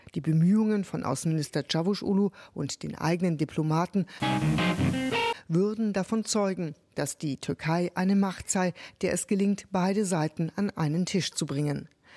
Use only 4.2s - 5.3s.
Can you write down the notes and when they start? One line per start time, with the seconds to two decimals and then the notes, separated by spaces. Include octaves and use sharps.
4.22 C2 G3 D#4 G#5
4.41 D2 D#3
4.58 F3 F#3 D#4 F4 G#4 C5
4.78 F#2 C3 D#3
4.93 C4
5.12 A4 A#4 E5 F#5 A5 A#5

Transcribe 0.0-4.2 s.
Die Bemühungen von Außenminister Cavusoglu und den eigenen Diplomaten